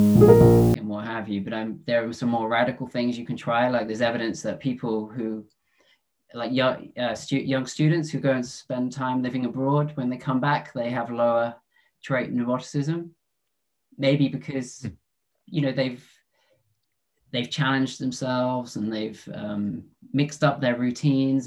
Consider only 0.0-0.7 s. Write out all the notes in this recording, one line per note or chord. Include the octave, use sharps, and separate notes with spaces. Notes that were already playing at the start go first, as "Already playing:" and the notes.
Already playing: G#2
A#1
G#4
A#4
A#1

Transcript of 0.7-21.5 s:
and what have you but I'm, there are some more radical things you can try. Like there's evidence that people who like young, uh, stu- young students who go and spend time living abroad when they come back they have lower trait neuroticism maybe because hmm. you know they've they've challenged themselves and they've um, mixed up their routines.